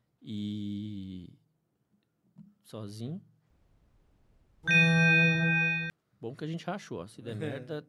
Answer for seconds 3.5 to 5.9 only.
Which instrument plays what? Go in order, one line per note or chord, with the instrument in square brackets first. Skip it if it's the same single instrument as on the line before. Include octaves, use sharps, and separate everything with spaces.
[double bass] E3 [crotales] G6 A#6 D#7